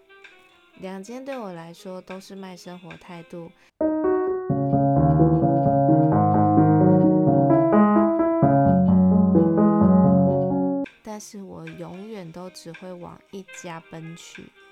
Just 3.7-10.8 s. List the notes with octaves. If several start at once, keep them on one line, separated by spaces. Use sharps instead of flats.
D#4
F#4
F#4
C#3
C#3
D#2
E3
C#3
C#3
D#3
G#2
G#2
D#3
F#3
D#3
C#3
E4
G#3
E4
E4
C#3
F#2
F#2
G#3
E3
G#3
F#2
C#3
F#3
C#4